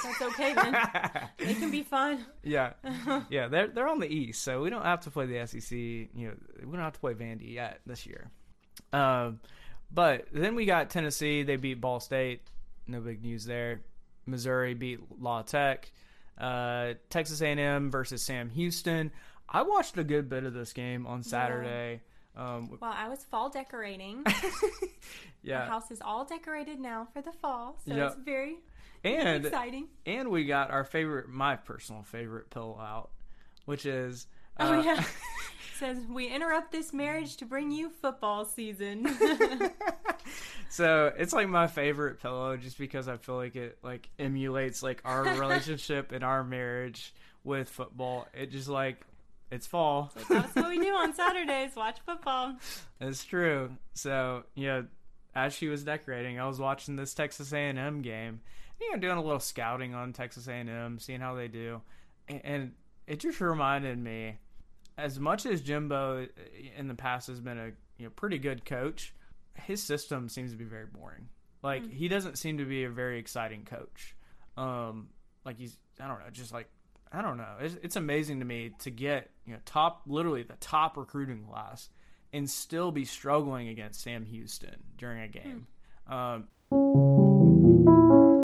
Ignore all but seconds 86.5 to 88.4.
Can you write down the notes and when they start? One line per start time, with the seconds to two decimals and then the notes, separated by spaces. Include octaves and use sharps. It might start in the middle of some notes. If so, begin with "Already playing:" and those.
86.72 C#4
86.94 C#3
87.17 G3
87.40 E2
87.64 A#2
87.87 E4
88.10 C#4